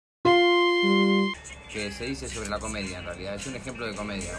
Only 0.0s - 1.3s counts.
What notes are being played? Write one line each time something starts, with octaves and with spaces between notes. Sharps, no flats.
F4 C6
G3